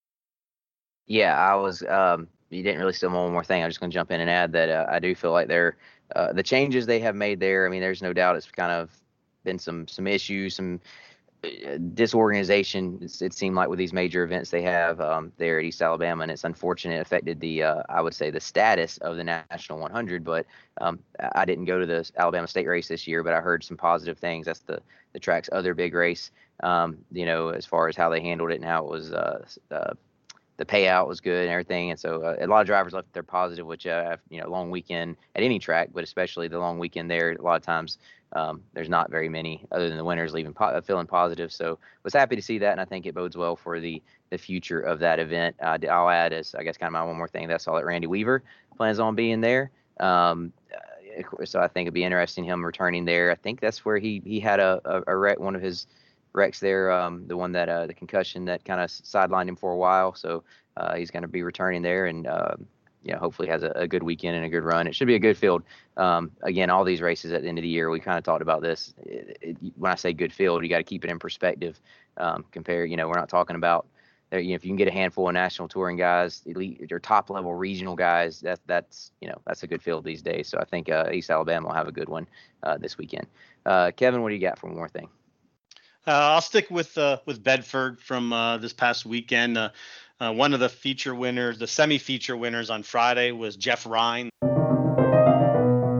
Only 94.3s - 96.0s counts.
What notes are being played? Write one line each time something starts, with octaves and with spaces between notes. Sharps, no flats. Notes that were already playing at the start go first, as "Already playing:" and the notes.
C3 D5
D#3
C3
D#3
C3 C5
D#3 D#5
C3 F5
D#3 D5
B2 B4
B2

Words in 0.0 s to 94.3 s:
Yeah, I was. Um, you didn't really steal one more thing. I'm just going to jump in and add that uh, I do feel like they're uh, the changes they have made there. I mean, there's no doubt it's kind of been some some issues, some disorganization. It seemed like with these major events they have um, there at East Alabama, and it's unfortunate it affected the uh, I would say the status of the National 100. But um, I didn't go to the Alabama State race this year, but I heard some positive things. That's the the track's other big race. Um, you know, as far as how they handled it and how it was uh, uh, the payout was good and everything. And so uh, a lot of drivers left their positive, which uh, you know, long weekend at any track, but especially the long weekend there. A lot of times um, there's not very many other than the winners leaving po- uh, feeling positive. So was happy to see that, and I think it bodes well for the the future of that event. Uh, I'll add as I guess kind of my one more thing. That's all that Randy Weaver plans on being there. Um, uh, so I think it'd be interesting him returning there. I think that's where he he had a, a, a wreck, one of his wrecks there, um, the one that uh, the concussion that kind of sidelined him for a while. So uh, he's going to be returning there, and uh, you know, hopefully has a, a, good weekend and a good run. It should be a good field. Um, again, all these races at the end of the year, we kind of talked about this. It, it, when I say good field, you got to keep it in perspective. Um, compare, you know, we're not talking about. You know, if you can get a handful of national touring guys, elite or top level regional guys, that that's you know that's a good field these days. So I think uh, East Alabama will have a good one uh, this weekend. Uh, Kevin, what do you got for one more thing? Uh, I'll stick with uh, with Bedford from uh, this past weekend. Uh, uh, one of the feature winners, the semi-feature winners on Friday was Jeff Rine,